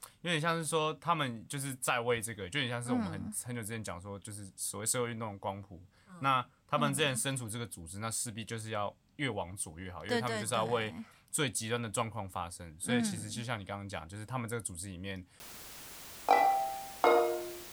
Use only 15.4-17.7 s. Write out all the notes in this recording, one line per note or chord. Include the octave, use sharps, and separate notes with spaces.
E5 G5 G#5
F4 A#4 D#5